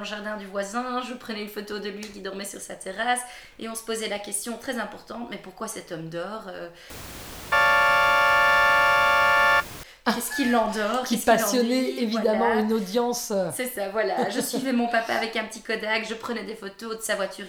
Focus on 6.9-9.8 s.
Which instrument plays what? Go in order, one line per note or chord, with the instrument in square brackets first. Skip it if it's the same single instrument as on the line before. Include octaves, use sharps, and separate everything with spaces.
[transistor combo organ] C#5 D5 F5 A5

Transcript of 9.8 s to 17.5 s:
Qu'est-ce qui l'endort Qui passionnait évidemment une audience. C'est ça, voilà. Je suivais mon papa avec un petit Kodak, je prenais des photos de sa voiture